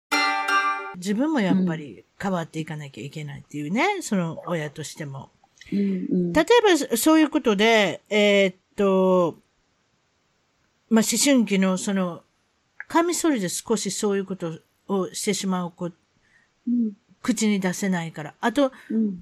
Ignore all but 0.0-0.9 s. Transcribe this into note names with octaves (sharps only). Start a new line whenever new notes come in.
D4 G4 F6
D4 G4 F6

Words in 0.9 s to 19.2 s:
自分もやっぱり変わっていかなきゃいけないっていうね、その親としても。例えば、そういうことで、えーっと、まあ、思春期のその、カミソリで少しそういうことをしてしまう子、うん口に出せないから。あと、うん。